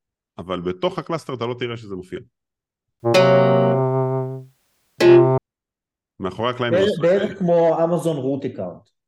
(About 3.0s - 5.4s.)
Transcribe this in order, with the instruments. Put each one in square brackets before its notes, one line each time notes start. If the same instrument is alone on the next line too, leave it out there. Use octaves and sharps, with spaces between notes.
[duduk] A#2
[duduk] C3 [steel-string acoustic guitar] F#3 A#3
[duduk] C3 [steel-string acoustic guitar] F3 G#3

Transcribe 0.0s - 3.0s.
אבל בתוך ה cluster אתה לא תראה שזה מופיע.